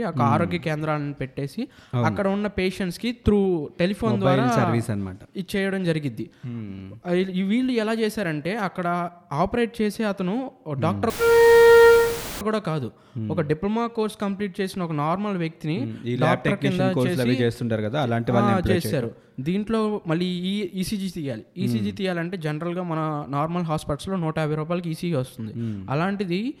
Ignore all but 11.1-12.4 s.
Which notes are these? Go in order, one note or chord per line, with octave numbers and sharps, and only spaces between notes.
A#4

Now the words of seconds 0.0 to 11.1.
ఒక ఆరోగ్య కేంద్రాలను పెట్టేసి అక్కడ ఉన్న పేషెంట్స్కి త్రూ టెలిఫోన్ ద్వారా సర్వీస్ అన్నమాట. ఇది చేయడం జరిగిద్ది వీళ్ళు ఎలా చేశారంటే అక్కడ ఆపరేట్ చేసే అతను డాక్టర్